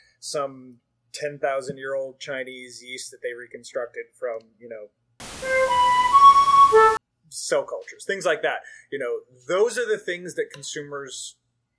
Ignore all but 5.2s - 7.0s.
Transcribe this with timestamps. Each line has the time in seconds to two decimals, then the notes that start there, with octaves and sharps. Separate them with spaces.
5.42 C5
5.68 B5
6.13 C#6
6.72 A4